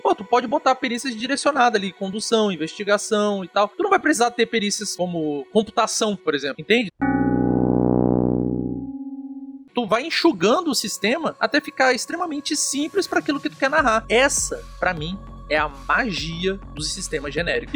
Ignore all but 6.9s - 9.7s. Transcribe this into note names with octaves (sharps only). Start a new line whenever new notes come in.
B1 C4 C#4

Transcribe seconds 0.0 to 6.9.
Pô, tu pode botar perícias direcionadas ali, condução, investigação e tal. Tu não vai precisar ter perícias como computação, por exemplo, entende?